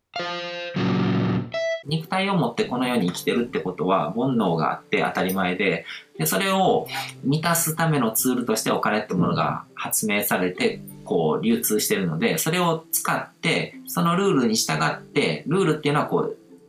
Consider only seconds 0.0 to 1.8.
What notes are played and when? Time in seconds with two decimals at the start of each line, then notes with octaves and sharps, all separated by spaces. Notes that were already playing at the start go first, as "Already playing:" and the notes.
0.16 C5 F5
0.76 A#2 C#3 F3 F#3
1.54 E5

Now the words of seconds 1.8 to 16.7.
肉体を持ってこの世に生きてるってことは煩悩があって当たり前で、で、それを満たすためのツールとしてお金ってものが発明されて、こう流通してるので、それを使って、そのルールに従って、ルールっていうのはこう、